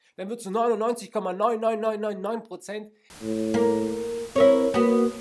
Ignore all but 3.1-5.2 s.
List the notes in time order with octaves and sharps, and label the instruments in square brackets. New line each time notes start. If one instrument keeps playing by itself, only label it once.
[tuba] A2
[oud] A#3
[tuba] C4 [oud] E4 A#4 C#5
[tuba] A#3 [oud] B3 F#4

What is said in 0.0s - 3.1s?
dann wird zu 99,99999%